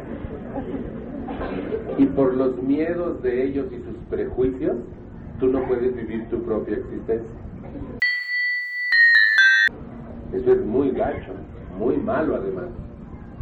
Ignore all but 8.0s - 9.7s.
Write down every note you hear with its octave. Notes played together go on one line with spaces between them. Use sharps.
B6
A#6
A6
G6